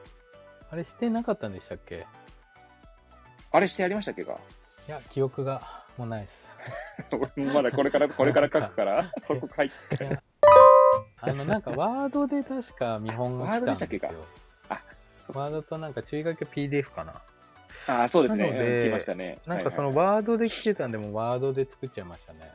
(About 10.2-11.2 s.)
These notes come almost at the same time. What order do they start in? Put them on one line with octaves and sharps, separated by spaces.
D5 B5 D#6 C5 C6